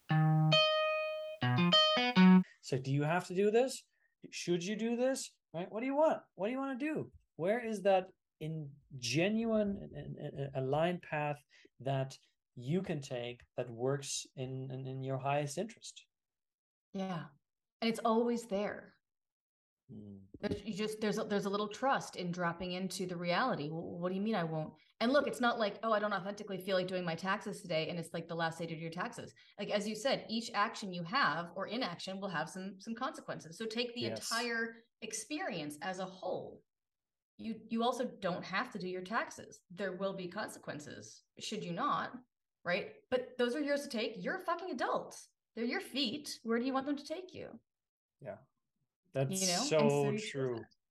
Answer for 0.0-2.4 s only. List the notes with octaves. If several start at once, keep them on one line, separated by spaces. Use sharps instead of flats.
D#3
D#5
B2
F3
D#5
B3
F#3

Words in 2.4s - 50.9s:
So do you have to do this? Should you do this? Right? What do you want? What do you want to do? Where is that in genuine aligned path that you can take that works in, in, in your highest interest. Yeah. And it's always there. Mm. There's you just there's a, there's a little trust in dropping into the reality. Well, what do you mean I won't? And look, it's not like oh I don't authentically feel like doing my taxes today, and it's like the last day to do your taxes. Like as you said, each action you have or inaction will have some some consequences. So take the yes. entire experience as a whole. You you also don't have to do your taxes. There will be consequences should you not right? But those are yours to take. You're a fucking adult. They're your feet. Where do you want them to take you? Yeah. That's you know? so, so true.